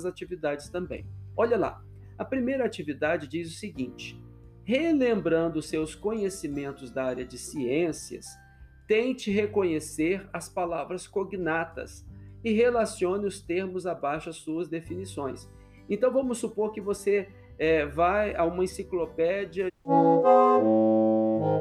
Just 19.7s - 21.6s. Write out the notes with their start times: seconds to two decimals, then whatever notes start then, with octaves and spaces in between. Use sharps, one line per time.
19.88 E3 C#4
20.24 B3 G#4 C5
20.56 A2
21.37 G#2 D#3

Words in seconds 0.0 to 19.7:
atividades também. Olha lá, a primeira atividade diz o seguinte: relembrando seus conhecimentos da área de ciências, tente reconhecer as palavras cognatas e relacione os termos abaixo às suas definições. Então vamos supor que você é, vai a uma enciclopédia